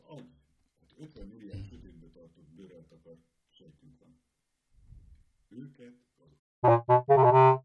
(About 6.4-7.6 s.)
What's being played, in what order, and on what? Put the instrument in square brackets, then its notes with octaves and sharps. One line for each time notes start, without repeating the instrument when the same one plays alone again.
[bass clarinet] B2
A#2
B2
C#3
C3
B2
C3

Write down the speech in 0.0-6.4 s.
agy, 50 milliárd sötétbe tartott bőrrel akar sejtünk van. Őket az